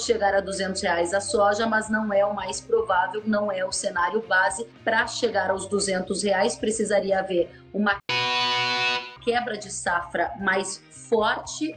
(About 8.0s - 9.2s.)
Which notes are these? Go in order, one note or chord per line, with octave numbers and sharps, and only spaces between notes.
F#4 B4